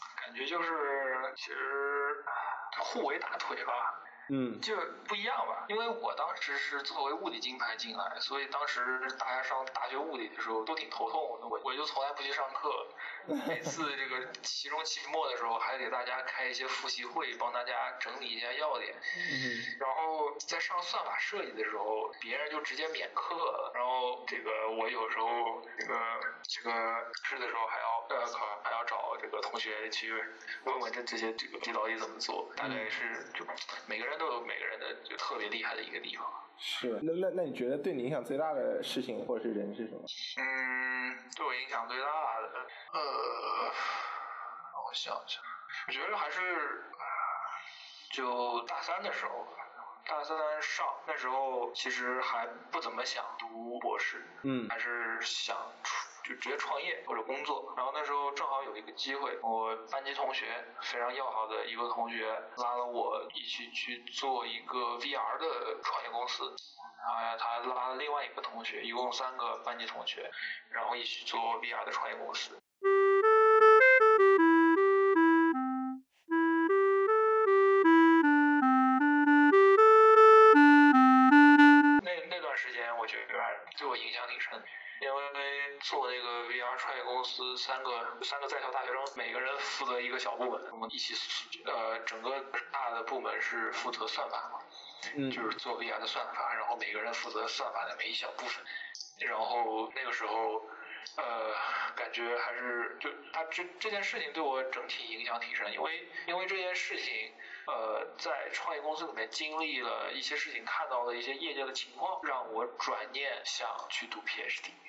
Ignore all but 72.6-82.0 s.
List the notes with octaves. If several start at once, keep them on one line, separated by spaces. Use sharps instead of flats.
G4
A4
A4
C5
A4
G4
E4
G4
E4
C4
E4
G4
A4
G4
E4
D4
C4
D4
D4
G4
A4
A4
D4
C4
D4
D4
D4